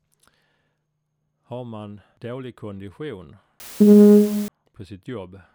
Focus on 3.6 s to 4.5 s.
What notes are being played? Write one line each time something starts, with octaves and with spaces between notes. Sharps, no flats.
G#3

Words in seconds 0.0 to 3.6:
Har man dålig kondition